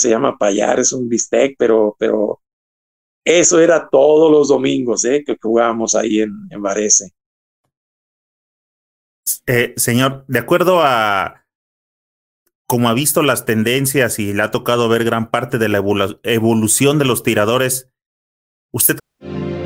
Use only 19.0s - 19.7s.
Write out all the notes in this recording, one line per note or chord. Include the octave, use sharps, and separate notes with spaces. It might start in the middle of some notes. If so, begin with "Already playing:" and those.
F2 D3 G3 C4 F4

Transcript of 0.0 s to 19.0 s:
se llama payar, es un bistec, pero, pero eso era todos los domingos ¿eh? que jugábamos ahí en, en Varese. Eh, señor, de acuerdo a como ha visto las tendencias y le ha tocado ver gran parte de la evolución de los tiradores, ¿usted